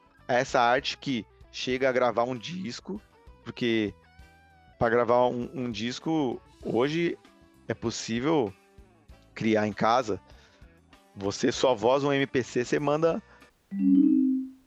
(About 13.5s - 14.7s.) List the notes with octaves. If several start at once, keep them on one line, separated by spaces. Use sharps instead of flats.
G3
C#4
C4
D#4
C4